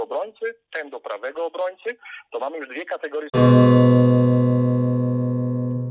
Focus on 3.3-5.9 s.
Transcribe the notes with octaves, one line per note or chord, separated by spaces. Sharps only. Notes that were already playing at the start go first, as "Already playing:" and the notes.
G#2 B2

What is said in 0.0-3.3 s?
obrońcy, ten do prawego obrońcy, to mamy już dwie kategorie